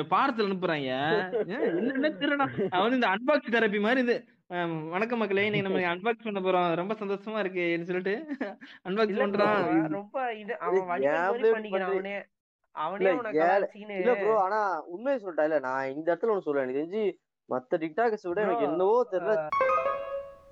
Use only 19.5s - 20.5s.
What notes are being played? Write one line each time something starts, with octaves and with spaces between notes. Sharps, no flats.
C#6
C5
D#6
E5
C#5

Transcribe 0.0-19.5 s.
பார்சல் அனுப்புறாங்க? என்னன்னே தெரியல அவன் இந்த அன்பாக்ஸ் தெரப்பி மாதிரி இது. வணக்கம் மக்களே இன்னைக்கு நம்ம அன்பாக்ஸ் பண்ண போறோம். ரொம்ப சந்தோஷமா இருக்குன்னு சொல்லிட்டு? அன்பாக்ஸ் பண்றான் ரொம்ப இது அவன் பண்ணிக்கிறான் அவனே. ப்ரோ ஆனா உண்மையை சொல்லிட்டா இல்ல நான் இந்த இடத்துல ஒண்ணு சொல்றேன் எனக்கு தெரிஞ்சு மத்த டிக்டாக்ஸ் விட எனக்கு என்னவோ தெரியல